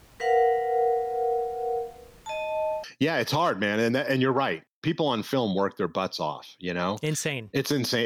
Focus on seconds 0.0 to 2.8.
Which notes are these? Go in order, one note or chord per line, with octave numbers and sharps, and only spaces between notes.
A#4 B4 F5 F#5
D#5 A5